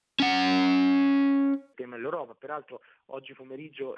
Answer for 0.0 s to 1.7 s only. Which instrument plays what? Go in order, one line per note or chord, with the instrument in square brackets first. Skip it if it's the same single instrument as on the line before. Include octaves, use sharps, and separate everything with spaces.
[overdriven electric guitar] C#4 F#5